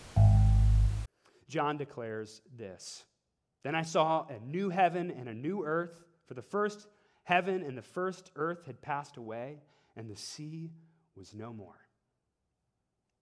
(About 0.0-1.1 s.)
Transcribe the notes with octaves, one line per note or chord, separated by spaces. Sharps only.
G#1